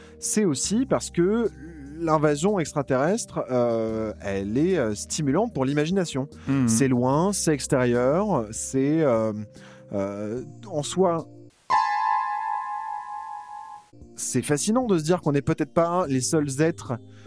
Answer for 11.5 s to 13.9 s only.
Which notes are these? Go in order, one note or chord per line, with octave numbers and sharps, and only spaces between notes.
G#5 A5 B5 C6